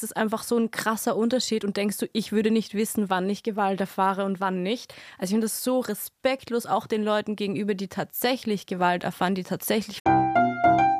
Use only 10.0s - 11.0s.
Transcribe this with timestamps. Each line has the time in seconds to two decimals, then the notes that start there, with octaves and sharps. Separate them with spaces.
10.06 C2 G5
10.35 B2 F5
10.64 C2 F5
10.78 G5